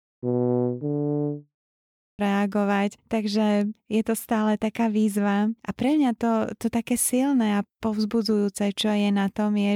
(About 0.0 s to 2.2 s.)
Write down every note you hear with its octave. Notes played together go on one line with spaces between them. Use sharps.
B2
D3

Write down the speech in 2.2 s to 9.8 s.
reagovať. Takže je to stále taká výzva. A pre mňa to, to také silné a povzbudzujúce, čo je na tom, je,